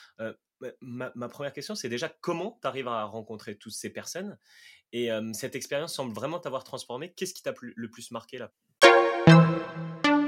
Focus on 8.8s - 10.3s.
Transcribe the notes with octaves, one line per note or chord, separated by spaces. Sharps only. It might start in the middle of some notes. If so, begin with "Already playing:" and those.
F4 A#4 C#5 G5 C#6
E3 C5 E6
D4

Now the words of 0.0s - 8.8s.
Euh, ma, ma, première question, c'est déjà comment tu à rencontrer toutes ces personnes? Et euh, cette expérience semble vraiment t'avoir transformé. Qu'est-ce qui t'a le plus marqué là?